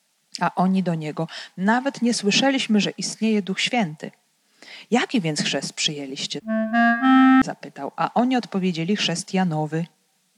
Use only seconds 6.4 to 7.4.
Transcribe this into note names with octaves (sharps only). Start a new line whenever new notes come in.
A3
A#3
C4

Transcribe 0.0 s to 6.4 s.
A oni do niego, nawet nie słyszeliśmy, że istnieje Duch Święty. Jaki więc chrzest przyjęliście?